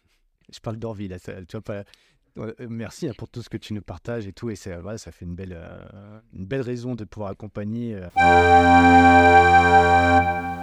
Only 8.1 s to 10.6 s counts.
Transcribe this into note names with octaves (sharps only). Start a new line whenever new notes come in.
F2 G5